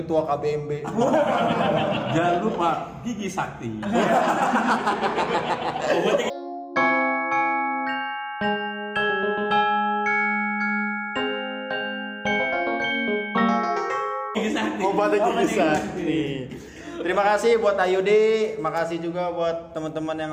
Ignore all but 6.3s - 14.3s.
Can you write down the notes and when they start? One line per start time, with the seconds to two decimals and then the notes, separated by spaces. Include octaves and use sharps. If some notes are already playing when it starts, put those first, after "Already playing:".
Already playing: C#4 F4
6.76 C4 E4 G#5 C#6 E6 G#6 C#7
7.31 G#5 C#6 E6 G#6 C#7
7.87 G6 A#6 F7
8.41 G#3 G6 A#6 F7
8.96 G#3 G#5 E6 G#6 E7 G7
9.10 G3
9.23 G#3
9.37 G#3
9.51 G#3 G#5 E6 G#6 E7 G7
10.06 F6 G#6 C#7
10.60 F6 G#6 C#7
11.16 G#3 C4 G6 A#6 F7
11.71 G#3 C4 G6 A#6 F7
12.25 G#3 C4 G6 C#7 G7
12.40 C4 E4
12.52 C#4 F4
12.67 A#3 C#4
12.80 A#3 C#4 G6 C#7 G7
13.08 G#3
13.35 G3 A#3 C#6 E6 A#6
13.49 F4 G#4
13.63 F4 G#4
13.76 G4 A#4
13.90 G#4 C5 C#6 E6 A#6